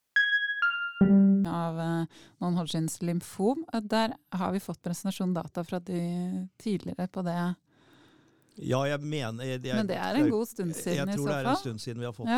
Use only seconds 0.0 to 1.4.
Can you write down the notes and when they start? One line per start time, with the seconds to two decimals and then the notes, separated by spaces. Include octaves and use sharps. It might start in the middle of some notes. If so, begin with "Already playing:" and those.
0.16 G#6
0.62 F6
1.01 G3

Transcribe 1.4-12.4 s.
av uh, non-Hodgins lymfom. Der har vi fått presentasjon data fra de tidligere på det. Ja, jeg mener jeg, Men det er en god stund siden i så fall. Jeg tror det er en stund siden vi har fått ja.